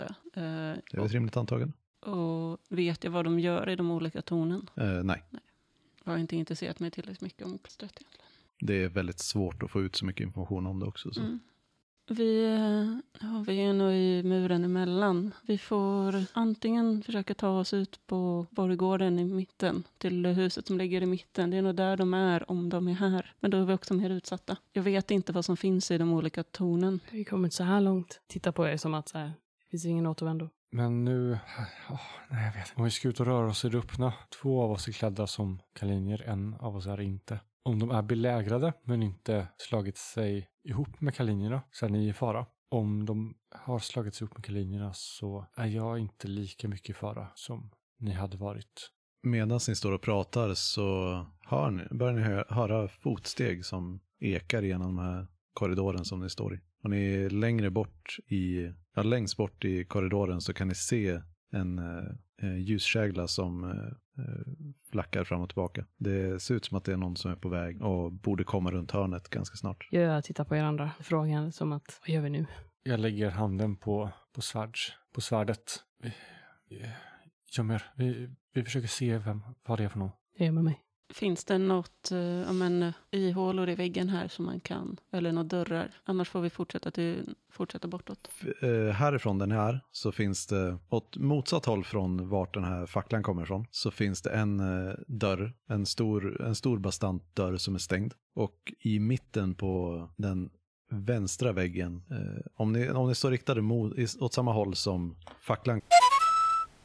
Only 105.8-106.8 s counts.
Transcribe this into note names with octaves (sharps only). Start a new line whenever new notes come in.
F5
B5
C#6
E6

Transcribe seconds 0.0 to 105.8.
jag. Eh, Det är ett rimligt antagande. och, vet jag vad de gör i de olika tornen? Eh, nej, Jag har inte intresserat mig tillräckligt mycket om klostret egentligen. det är väldigt svårt att få ut så mycket information om det också. Så. Mm. Vi, eh, ja, vi är nog i muren emellan. Vi får antingen försöka ta oss ut på borggården i mitten, till huset som ligger i mitten. Det är nog där de är, om de är här. Men då är vi också mer utsatta. Jag vet inte vad som finns i de olika tornen. Vi kommer inte så här långt. Titta på er som att så här, det finns ingen återvändo. Men nu, åh, nej jag vet inte. Om vi ska ut och röra oss i det öppna. Två av oss är klädda som kalinier, en av oss är inte. Om de är belägrade men inte slagit sig ihop med kalinjerna så är ni i fara. Om de har slagits ihop med kalinjerna så är jag inte lika mycket i fara som ni hade varit. Medan ni står och pratar så hör ni, börjar ni hö- höra fotsteg som ekar genom den här korridoren som ni står i. Och ni är längre bort i, ja, längst bort i korridoren så kan ni se en eh, ljuskägla som eh, flackar fram och tillbaka. Det ser ut som att det är någon som är på väg och borde komma runt hörnet ganska snart. Jag tittar på er andra frågan som att, vad gör vi nu? Jag lägger handen på, på, svärds, på svärdet. Vi, vi, Jomer, vi, vi försöker se vem, vad det är för någon. Jag gör med mig. Finns det något, eh, men, eh, i i väggen här som man kan, eller några dörrar? Annars får vi fortsätta, till, fortsätta bortåt. F- eh, härifrån den här så finns det, åt motsatt håll från vart den här facklan kommer ifrån, så finns det en eh, dörr, en stor, en stor bastant dörr som är stängd. Och i mitten på den vänstra väggen, eh, om, ni, om ni står riktade mot, åt samma håll som facklan